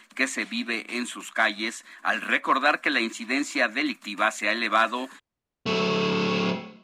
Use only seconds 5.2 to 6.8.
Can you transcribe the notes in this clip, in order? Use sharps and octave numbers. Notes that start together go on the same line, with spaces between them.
F#3 A3